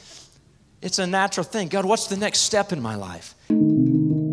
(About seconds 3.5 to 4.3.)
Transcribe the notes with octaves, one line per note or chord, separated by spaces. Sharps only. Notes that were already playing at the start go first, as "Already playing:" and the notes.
Already playing: A3 D#4
D#3
C3
D#3
D#3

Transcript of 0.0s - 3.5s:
it's a natural thing. God, what's the next step in my life?